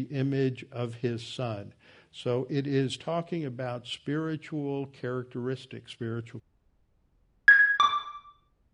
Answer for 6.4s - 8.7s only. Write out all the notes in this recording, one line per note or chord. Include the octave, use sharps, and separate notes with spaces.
G#6
D6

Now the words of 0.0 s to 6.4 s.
image of his son. So it is talking about spiritual characteristics, spiritual